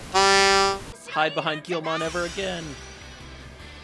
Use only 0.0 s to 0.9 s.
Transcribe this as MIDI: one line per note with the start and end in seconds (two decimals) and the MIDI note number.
0.15 0.74 55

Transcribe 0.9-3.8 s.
hide behind Guilmon ever again.